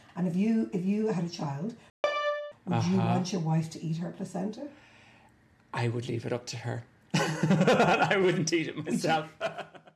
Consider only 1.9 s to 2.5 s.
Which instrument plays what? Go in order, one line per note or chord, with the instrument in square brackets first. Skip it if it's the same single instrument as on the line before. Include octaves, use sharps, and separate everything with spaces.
[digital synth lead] D5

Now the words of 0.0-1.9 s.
And if you if you had a child,